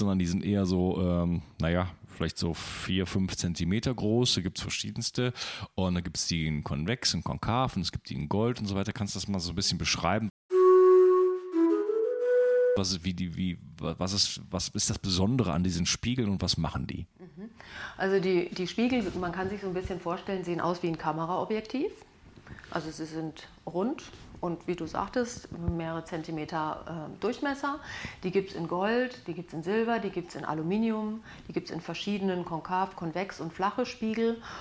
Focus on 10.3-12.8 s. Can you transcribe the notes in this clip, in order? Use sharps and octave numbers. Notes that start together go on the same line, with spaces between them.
F#4
E4
G#4
A4
B4
B4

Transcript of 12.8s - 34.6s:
Was ist, wie die, wie, was ist, was ist das Besondere an diesen Spiegeln und was machen die? Mhm. Also die, die Spiegel, man kann sich so ein bisschen vorstellen, sehen aus wie ein Kameraobjektiv. Also sie sind rund und wie du sagtest, mehrere Zentimeter äh, Durchmesser. Die gibt es in Gold, die gibt es in Silber, die gibt es in Aluminium, die gibt es in verschiedenen konkav, konvex und flache Spiegel.